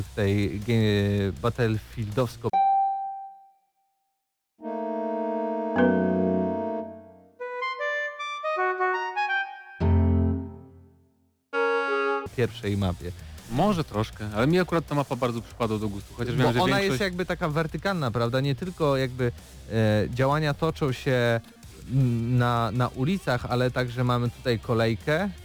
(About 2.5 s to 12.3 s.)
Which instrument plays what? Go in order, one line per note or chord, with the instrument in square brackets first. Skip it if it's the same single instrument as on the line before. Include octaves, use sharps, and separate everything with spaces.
[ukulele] G5
[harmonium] A3 A#3 D#4
[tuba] F#2 [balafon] B3 B4
[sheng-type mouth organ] B4
C6
D5
D6
D#5
F#4
F#4
A#5
G#5
G5
[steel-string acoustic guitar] F2 C3 A3
[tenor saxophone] C#4 [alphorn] A#4
[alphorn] G#4